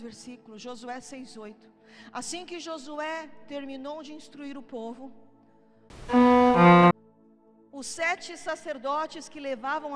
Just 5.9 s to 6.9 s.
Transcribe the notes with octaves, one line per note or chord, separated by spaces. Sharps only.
B3
F3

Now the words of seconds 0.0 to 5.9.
versículos, Josué 6:8. Assim que Josué terminou de instruir o povo,